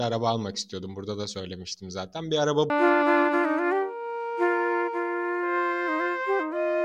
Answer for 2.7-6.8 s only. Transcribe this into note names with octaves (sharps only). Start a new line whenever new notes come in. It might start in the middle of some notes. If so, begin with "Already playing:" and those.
Already playing: D4
F4
F4
F4
D#4
F4
G4
A#4
F4
F4
C5
D#4
F4
G4
D#4
F4 D#5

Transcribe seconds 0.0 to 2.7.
Araba almak istiyordum. Burada da söylemiştim zaten. Bir araba